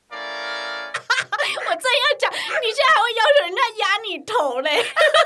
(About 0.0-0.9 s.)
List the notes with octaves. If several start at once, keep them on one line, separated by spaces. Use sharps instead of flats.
A3 C#4 E4 A#4 D5 F5